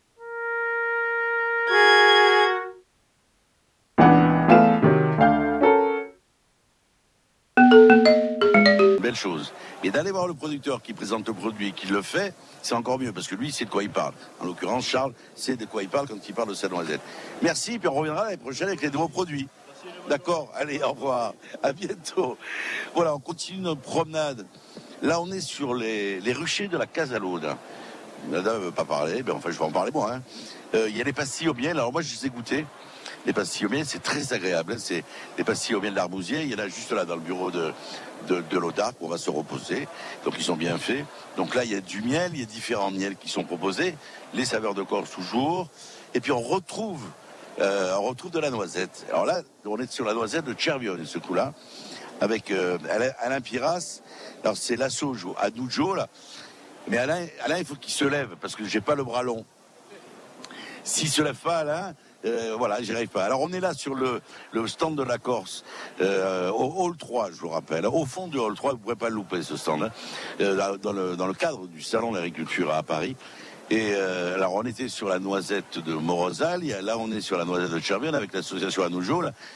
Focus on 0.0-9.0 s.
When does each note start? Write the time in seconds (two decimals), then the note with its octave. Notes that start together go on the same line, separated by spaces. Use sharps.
0.19 A#4
1.70 F#4 G#4 G#6
3.98 C#2 A#2 E3 B3 D4 F#5
4.48 E2 A3 F4 B4 E7
4.82 C3 D#3 F#3
5.18 D2 D4 F5 G6
5.61 C#4 F#4 A4 A#4
7.57 B3
7.71 A4
7.90 A#3
8.06 D#5
8.41 G#4
8.54 G#3
8.66 D5
8.79 G4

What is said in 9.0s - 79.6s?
belle chose. Mais d'aller voir le producteur qui présente le produit et qui le fait, c'est encore mieux parce que lui, sait de quoi il parle. En l'occurrence, Charles sait de quoi il parle quand il parle de sa noisette. Merci, puis on reviendra l'année prochaine avec les nouveaux produits. D'accord? Allez, au revoir. À bientôt. Voilà, on continue notre promenade. Là, on est sur les, ruchers de la Casalaude. La dame ne veut pas parler, ben enfin, je vais en parler moi. hein. Euh, Il y a les pastilles au miel. Alors moi, je les ai goûtées. Les pastilles au miel, c'est très agréable. hein. C'est les pastilles au miel d'Arbousier. Il y en a juste là dans le bureau de, de, de l'Audarc on va se reposer. Donc ils sont bien faits. Donc là, il y a du miel, il y a différents miels qui sont proposés. Les saveurs de Corse toujours. Et puis on retrouve, euh, on retrouve de la noisette. Alors là, on est sur la noisette de Cervione, ce coup-là, avec euh, Alain, Alain Piras. Alors c'est l'assaut à Nujo, là. Mais Alain, Alain, il faut qu'il se lève parce que j'ai pas le bras long. S'il se lève pas, Alain, euh, voilà, j'y arrive pas. Alors on est là sur le, stand de la Corse, euh, au hall 3, je vous rappelle. Au fond du hall 3, vous ne pourrez pas le louper ce stand, hein, euh, dans, le, cadre du salon d'agriculture à Paris. Et alors on était sur la noisette de a- là on est sur la noisette de Cherbion avec l'association Anoujo,